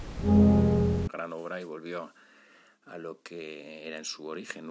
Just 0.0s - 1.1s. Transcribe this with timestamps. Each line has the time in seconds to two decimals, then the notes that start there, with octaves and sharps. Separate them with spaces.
0.19 F1 G#3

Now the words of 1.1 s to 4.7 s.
gran obra y volvió a lo que era en su origen